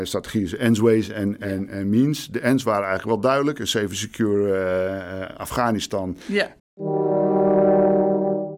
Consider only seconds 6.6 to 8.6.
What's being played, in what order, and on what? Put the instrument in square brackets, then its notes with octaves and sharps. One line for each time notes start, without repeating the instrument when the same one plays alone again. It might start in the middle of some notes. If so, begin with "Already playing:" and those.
[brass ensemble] D#3 F#3 G3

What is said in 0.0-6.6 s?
Strategie is ends, ways en, en, en means. De ends waren eigenlijk wel duidelijk. Een safe, secure uh, Afghanistan, ja.